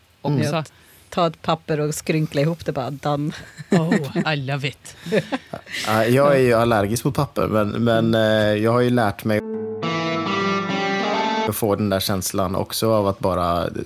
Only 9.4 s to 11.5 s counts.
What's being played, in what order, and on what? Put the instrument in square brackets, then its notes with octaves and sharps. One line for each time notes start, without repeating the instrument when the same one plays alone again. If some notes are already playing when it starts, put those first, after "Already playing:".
Already playing: [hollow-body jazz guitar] A3
G#2
[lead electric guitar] E3 [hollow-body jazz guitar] A#3
[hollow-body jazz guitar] G#2
[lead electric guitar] G3
[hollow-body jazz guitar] F3
[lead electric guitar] G3 [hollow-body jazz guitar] C#4
[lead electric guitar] G#3 [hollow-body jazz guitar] A#3
[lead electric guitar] A3